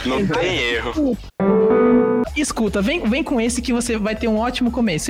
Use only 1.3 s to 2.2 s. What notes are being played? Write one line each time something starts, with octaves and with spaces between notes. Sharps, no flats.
G3
A3
B3
B3